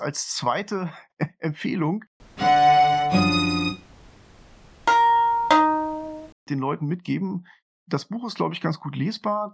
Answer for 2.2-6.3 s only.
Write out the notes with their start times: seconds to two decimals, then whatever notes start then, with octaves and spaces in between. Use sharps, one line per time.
2.38 D3 F#5
3.12 F#2 F3 D4 D#6
4.87 A#4
5.51 D#4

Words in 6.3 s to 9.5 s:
den Leuten mitgeben. Das Buch ist, glaube ich, ganz gut lesbar.